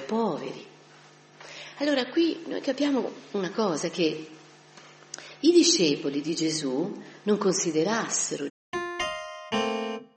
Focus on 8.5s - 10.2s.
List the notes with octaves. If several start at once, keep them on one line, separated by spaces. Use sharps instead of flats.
F4
D#5 F5 C6
A3 A#3 C4